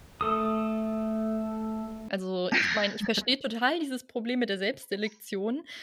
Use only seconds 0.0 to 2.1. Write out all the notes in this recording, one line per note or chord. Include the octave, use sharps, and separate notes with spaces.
A3 A4 D#6